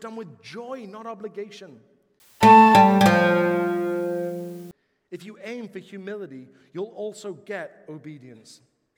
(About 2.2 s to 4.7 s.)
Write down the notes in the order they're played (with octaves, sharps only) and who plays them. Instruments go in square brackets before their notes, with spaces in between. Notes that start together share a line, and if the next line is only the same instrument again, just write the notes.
[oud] A3 [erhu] A5
[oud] G3
G3
F3